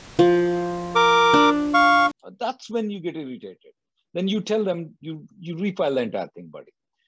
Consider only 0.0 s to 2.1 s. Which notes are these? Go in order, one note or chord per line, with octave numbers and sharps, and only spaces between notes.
F3
A#4 D6
D4
F5 C#6